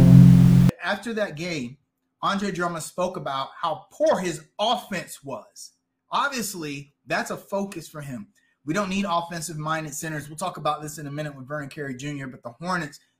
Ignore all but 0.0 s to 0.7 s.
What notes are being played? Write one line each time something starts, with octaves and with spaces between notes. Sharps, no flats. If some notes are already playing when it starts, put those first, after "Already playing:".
Already playing: C#2 C3 F3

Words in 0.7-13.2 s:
After that game, Andre Drummond spoke about how poor his offense was. Obviously, that's a focus for him. We don't need offensive minded centers. We'll talk about this in a minute with Vernon Carey Jr., but the Hornets